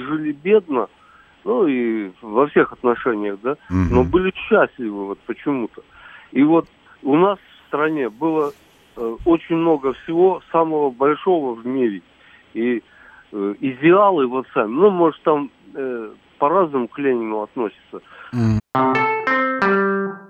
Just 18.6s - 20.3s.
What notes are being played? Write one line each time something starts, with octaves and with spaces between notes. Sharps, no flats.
C3
A4
C4
G3